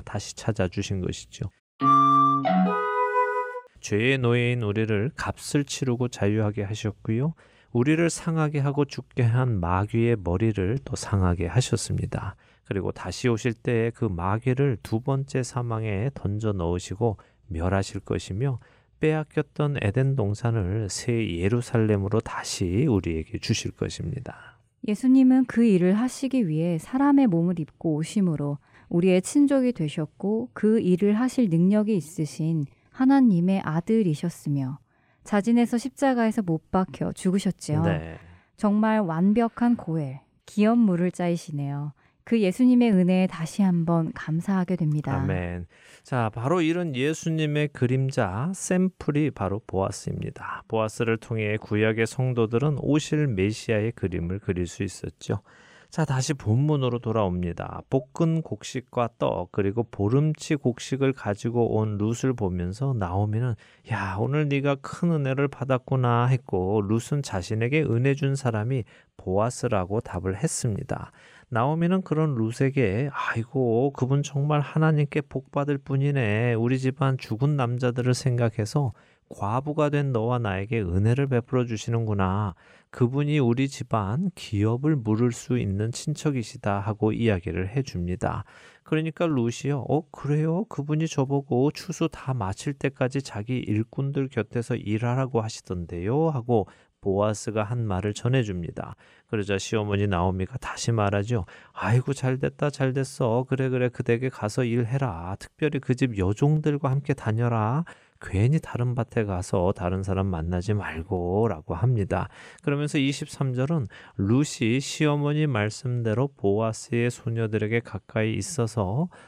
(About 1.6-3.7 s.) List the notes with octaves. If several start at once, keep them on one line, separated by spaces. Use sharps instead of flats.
C#3 D6
F#2 E5 F#5
G#4 B4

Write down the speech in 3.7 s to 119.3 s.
죄의 노예인 우리를 값을 치르고 자유하게 하셨고요. 우리를 상하게 하고 죽게 한 마귀의 머리를 또 상하게 하셨습니다. 그리고 다시 오실 때에 그 마귀를 두 번째 사망에 던져 넣으시고 멸하실 것이며 빼앗겼던 에덴 동산을 새 예루살렘으로 다시 우리에게 주실 것입니다. 예수님은 그 일을 하시기 위해 사람의 몸을 입고 오심으로 우리의 친족이 되셨고 그 일을 하실 능력이 있으신 하나님의 아들이셨으며 자진해서 십자가에서 못 박혀 죽으셨지요. 네. 정말 완벽한 고엘, 기업 물을 짜이시네요. 그 예수님의 은혜에 다시 한번 감사하게 됩니다. 아멘. 자, 바로 이런 예수님의 그림자 샘플이 바로 보아스입니다. 보아스를 통해 구약의 성도들은 오실 메시아의 그림을 그릴 수 있었죠. 자, 다시 본문으로 돌아옵니다. 볶은 곡식과 떡, 그리고 보름치 곡식을 가지고 온 룻을 보면서 나오미는 야, 오늘 네가 큰 은혜를 받았구나 했고 룻은 자신에게 은혜 준 사람이 보아스라고 답을 했습니다. 나오미는 그런 룻에게 아이고 그분 정말 하나님께 복 받을 분이네. 우리 집안 죽은 남자들을 생각해서 과부가 된 너와 나에게 은혜를 베풀어 주시는구나. 그분이 우리 집안 기업을 물을 수 있는 친척이시다 하고 이야기를 해 줍니다. 그러니까 루시요. 어, 그래요? 그분이 저보고 추수 다 마칠 때까지 자기 일꾼들 곁에서 일하라고 하시던데요. 하고 보아스가 한 말을 전해줍니다. 그러자 시어머니 나오미가 다시 말하죠. 아이고 잘 됐다 잘 됐어. 그래 그래 그대에게 가서 일해라. 특별히 그 집 여종들과 함께 다녀라. 괜히 다른 밭에 가서 다른 사람 만나지 말고 라고 합니다. 그러면서 23절은 루시 시어머니 말씀대로 보아스의 소녀들에게 가까이 있어서